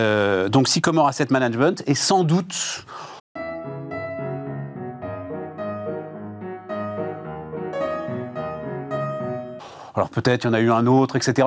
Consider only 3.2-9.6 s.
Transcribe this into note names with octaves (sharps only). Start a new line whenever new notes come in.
E2 E5
C#3 E3
F#2 E5
C#3 F#3
C#2
B2 F#3
F#2 D#5
D#3 F#3
G#2 D#5
D#3 F#3
G#2
F#3
G#2 D#5
D#3 F#3
D#2
D#3 F#3
C#5
E2 D#5
B2 F#3
D#2 D#5
C#3 F#3
C#2 D#5
B2 F#3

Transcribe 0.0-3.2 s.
donc Sycomore Asset Management, est sans doute